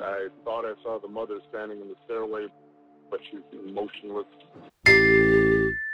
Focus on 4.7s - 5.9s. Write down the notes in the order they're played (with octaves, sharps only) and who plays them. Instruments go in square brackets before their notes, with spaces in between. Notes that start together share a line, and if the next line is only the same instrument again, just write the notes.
[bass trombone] A1 [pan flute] G4 [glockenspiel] A6 [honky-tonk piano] C7